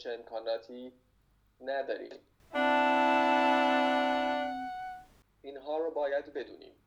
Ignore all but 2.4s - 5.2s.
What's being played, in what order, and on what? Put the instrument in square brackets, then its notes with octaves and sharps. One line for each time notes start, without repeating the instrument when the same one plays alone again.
[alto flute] C4 [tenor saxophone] D4 [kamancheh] E4 A5 [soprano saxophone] F#5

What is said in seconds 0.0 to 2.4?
چه امکاناتی نداریم.